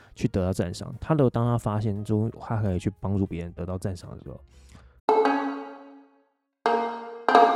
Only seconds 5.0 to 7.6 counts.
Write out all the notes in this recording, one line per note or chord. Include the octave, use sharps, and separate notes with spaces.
A4
C#4
A#3
C4
A#3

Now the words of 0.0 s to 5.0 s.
去得到赞赏。他都当他发现中，他可以去帮助别人得到赞赏的时候，